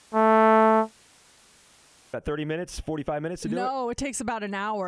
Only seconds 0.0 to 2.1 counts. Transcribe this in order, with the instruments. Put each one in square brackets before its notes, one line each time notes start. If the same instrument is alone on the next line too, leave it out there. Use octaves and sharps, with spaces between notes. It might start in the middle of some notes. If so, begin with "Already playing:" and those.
[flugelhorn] A3